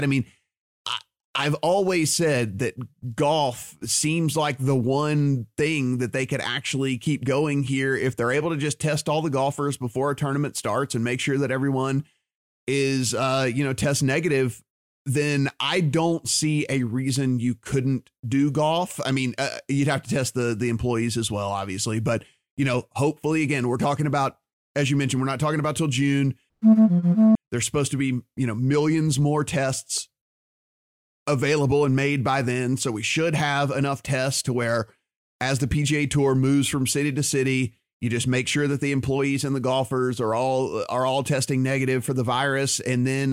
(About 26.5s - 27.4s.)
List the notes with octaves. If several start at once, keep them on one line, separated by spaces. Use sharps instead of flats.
A3
A3
F3
F3
A3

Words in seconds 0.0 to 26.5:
I mean, I've always said that golf seems like the one thing that they could actually keep going here if they're able to just test all the golfers before a tournament starts and make sure that everyone is uh you know test negative then I don't see a reason you couldn't do golf. I mean, uh, you'd have to test the the employees as well obviously, but you know, hopefully again, we're talking about as you mentioned, we're not talking about till June.